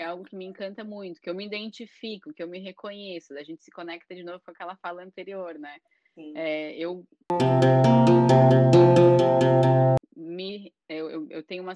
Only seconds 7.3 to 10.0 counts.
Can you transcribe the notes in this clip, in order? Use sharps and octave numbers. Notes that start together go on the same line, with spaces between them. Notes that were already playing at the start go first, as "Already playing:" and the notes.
Already playing: F3
C3
C3
A#3
F3
C3
C3
F3
F3
C3
C3
C3